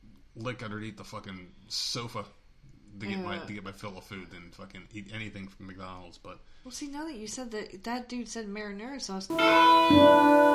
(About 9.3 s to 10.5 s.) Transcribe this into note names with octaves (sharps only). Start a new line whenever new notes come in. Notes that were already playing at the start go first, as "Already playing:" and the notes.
Already playing: E4
A4
B4
D4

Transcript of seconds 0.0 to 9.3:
lick underneath the fucking sofa to get my to get my fill of food than fucking eat anything from McDonald's. But Well, see, now that you said that, that dude said marinara sauce.